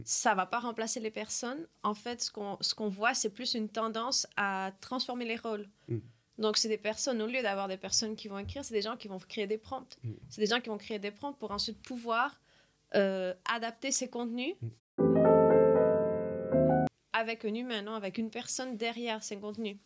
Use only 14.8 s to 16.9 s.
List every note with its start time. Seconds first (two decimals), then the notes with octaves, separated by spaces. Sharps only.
14.98 F#2 E3 A3 C4 G4 B4
15.15 D#5
15.25 A4 C5
15.50 A4 C5
15.75 B4 D#5
16.52 D#2 D#3 F#3 C4 C5 E5
16.69 F#5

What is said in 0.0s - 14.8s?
ça va pas remplacer les personnes. En fait, ce qu'on ce qu'on voit, c'est plus une tendance à transformer les rôles. Mm. Donc, c'est des personnes, au lieu d'avoir des personnes qui vont écrire, c'est des gens qui vont créer des prompts. Mm. C'est des gens qui vont créer des prompts pour ensuite pouvoir euh, adapter ces contenus